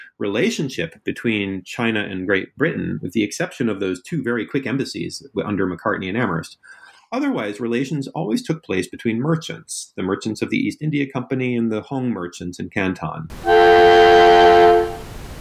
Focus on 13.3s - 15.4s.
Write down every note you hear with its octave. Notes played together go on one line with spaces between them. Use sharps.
F4 A4 G5